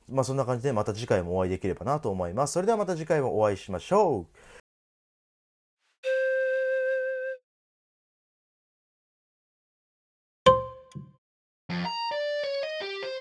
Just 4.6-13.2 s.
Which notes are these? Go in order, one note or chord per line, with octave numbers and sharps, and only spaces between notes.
C5
C5
F2
A#5
D5
C#5
D#5
G4
C5